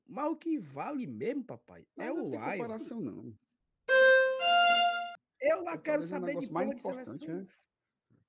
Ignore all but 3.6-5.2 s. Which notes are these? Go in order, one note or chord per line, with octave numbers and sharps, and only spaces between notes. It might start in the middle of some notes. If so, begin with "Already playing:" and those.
C5
F5